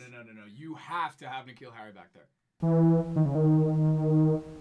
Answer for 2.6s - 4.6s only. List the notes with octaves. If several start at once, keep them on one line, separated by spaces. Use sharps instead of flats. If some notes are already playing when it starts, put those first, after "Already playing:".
E3
D#3
C#3
D#3